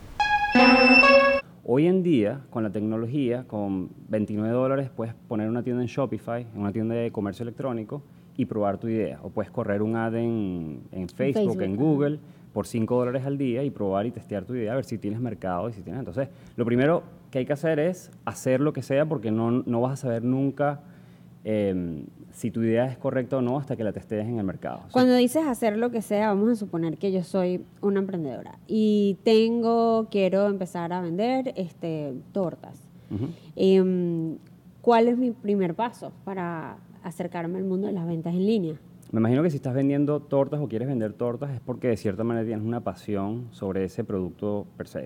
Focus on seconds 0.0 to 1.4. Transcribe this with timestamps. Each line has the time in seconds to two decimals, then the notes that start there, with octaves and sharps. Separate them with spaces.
0.20 G#5
0.55 B3 C4 E7
1.03 C#5